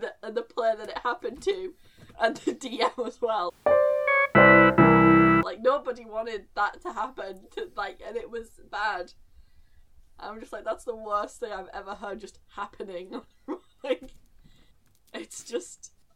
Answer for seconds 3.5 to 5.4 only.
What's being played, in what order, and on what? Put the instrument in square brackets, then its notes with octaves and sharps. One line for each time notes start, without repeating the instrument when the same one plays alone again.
[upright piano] C5 D5
[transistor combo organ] C#5
[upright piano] C2 C5 D5 [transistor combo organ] E4 B4
[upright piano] C2 E3 A#4 [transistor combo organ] E4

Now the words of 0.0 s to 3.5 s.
that and the player that it happened to, and the DM as well.